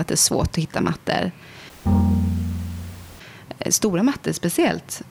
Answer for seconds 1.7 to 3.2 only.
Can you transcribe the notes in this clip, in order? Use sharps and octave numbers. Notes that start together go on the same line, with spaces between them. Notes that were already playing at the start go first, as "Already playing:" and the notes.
F2 G3 A#3